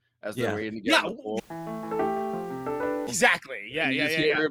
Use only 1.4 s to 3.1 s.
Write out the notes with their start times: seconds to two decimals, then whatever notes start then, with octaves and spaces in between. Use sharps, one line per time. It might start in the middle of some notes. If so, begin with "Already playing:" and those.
1.50 E3
1.67 A3
1.83 E3
1.91 A4
1.99 A3 G4
2.16 A3
2.33 F3
2.50 C3
2.66 D4 A4
2.80 D4 B4